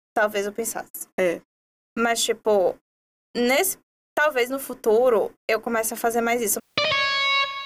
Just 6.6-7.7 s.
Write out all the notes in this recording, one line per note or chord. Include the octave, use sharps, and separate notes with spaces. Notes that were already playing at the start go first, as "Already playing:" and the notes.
D5
D#5
C#5